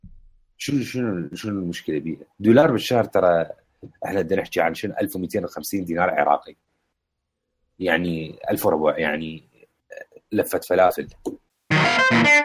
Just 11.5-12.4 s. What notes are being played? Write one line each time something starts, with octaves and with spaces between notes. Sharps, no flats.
D#3 F#3
B3 F5
C5
A#2 E3
D4